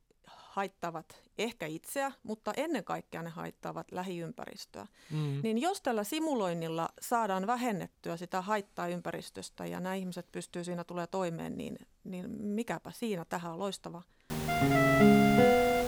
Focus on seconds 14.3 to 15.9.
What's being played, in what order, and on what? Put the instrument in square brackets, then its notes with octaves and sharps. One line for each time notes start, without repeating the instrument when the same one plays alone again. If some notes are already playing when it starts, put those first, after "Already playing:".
Already playing: [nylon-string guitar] D#2
[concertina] F5
[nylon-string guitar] C#3
[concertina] F5
E5
[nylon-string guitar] G#3 [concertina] F5
[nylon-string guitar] B3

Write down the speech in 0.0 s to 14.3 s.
haittavat ehkä itseä, mutta ennen kaikkea ne haittavat lähiympäristöä. Mm. Niin jos tällä simuloinnilla saadaan vähennettyä sitä haittaa ympäristöstä ja nämä ihmiset pystyy siinä tulee toimeen, niin, niin mikäpä siinä tähän on loistava,